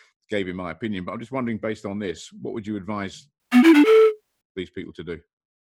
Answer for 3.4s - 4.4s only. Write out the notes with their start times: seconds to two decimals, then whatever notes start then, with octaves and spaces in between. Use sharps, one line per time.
3.53 B3
3.64 E4
3.74 D4
3.85 A4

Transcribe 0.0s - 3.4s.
gave him my opinion but i'm just wondering based on this what would you advise